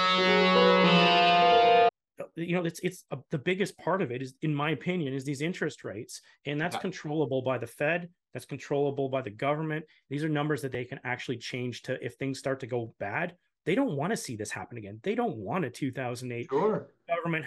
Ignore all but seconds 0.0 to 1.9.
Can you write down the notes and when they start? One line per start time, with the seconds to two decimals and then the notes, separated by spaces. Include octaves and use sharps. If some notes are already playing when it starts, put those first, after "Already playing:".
Already playing: F#3 A#4
0.18 F#4
0.27 G#4
0.55 B4
0.84 F3
1.42 B4
1.52 A#4
1.62 B4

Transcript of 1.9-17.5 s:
you know it's it's a, the biggest part of it is in my opinion is these interest rates and that's yeah. controllable by the fed that's controllable by the government these are numbers that they can actually change to if things start to go bad they don't want to see this happen again they don't want a 2008 sure government